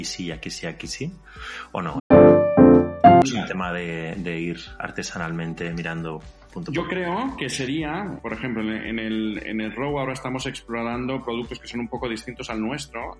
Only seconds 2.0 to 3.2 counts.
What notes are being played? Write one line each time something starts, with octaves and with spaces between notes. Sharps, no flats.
G2 D3 F3 A3 C4 D5
F2 D3 F3 A3 C4
C3 F3 F5